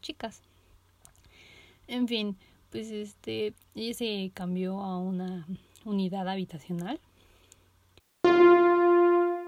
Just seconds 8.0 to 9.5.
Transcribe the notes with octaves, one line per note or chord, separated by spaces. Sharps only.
F4